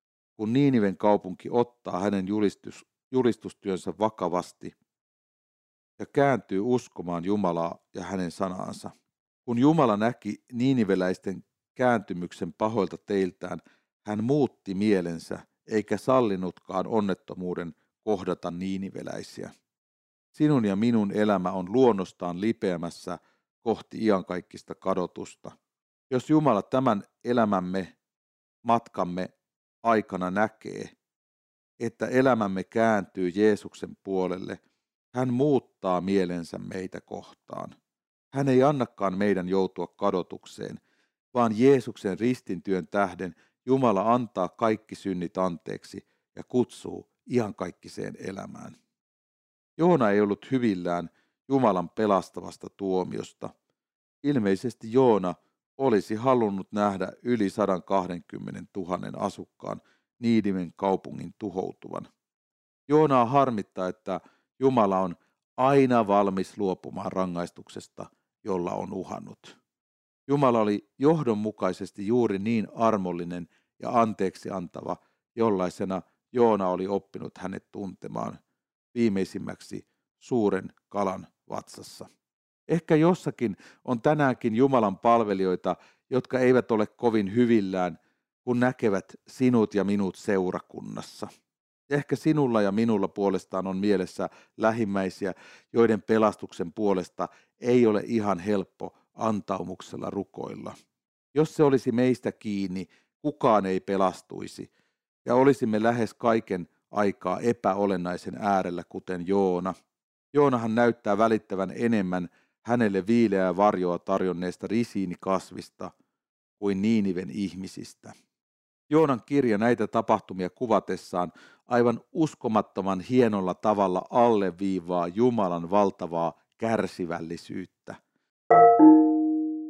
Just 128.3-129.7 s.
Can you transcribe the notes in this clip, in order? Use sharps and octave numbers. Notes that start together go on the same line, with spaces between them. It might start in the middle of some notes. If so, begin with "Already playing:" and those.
A#4 F5
D#4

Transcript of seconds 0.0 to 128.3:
kun Niiniven kaupunki ottaa hänen julistus, julistustyönsä vakavasti ja kääntyy uskomaan Jumalaa ja hänen sanaansa. Kun Jumala näki niiniveläisten kääntymyksen pahoilta teiltään, hän muutti mielensä eikä sallinutkaan onnettomuuden kohdata niiniveläisiä. Sinun ja minun elämä on luonnostaan lipeämässä kohti iankaikkista kadotusta. Jos Jumala tämän elämämme, matkamme aikana näkee, että elämämme kääntyy Jeesuksen puolelle, hän muuttaa mielensä meitä kohtaan. Hän ei annakaan meidän joutua kadotukseen. vaan Jeesuksen ristintyön tähden Jumala antaa kaikki synnit anteeksi ja kutsuu iankaikkiseen elämään. Joona ei ollut hyvillään Jumalan pelastavasta tuomiosta. Ilmeisesti Joona olisi halunnut nähdä yli 120 000 asukkaan Niidimen kaupungin tuhoutuvan. Joonaa harmittaa, että Jumala on aina valmis luopumaan rangaistuksesta, jolla on uhannut. Jumala oli johdonmukaisesti juuri niin armollinen ja anteeksi antava, jollaisena Joona oli oppinut hänet tuntemaan viimeisimmäksi suuren kalan vatsassa. Ehkä jossakin on tänäänkin Jumalan palvelijoita, jotka eivät ole kovin hyvillään, kun näkevät sinut ja minut seurakunnassa. Ehkä sinulla ja minulla puolestaan on mielessä lähimmäisiä, joiden pelastuksen puolesta ei ole ihan helppo antaumuksella rukoilla. Jos se olisi meistä kiinni, kukaan ei pelastuisi, ja olisimme lähes kaiken aikaa epäolennaisen äärellä, kuten Joona. Joonahan näyttää välittävän enemmän hänelle viileää varjoa tarjonneesta risiinikasvista kuin Niiniven ihmisistä. Joonan kirja näitä tapahtumia kuvatessaan aivan uskomattoman hienolla tavalla alleviivaa Jumalan valtavaa kärsivällisyyttä.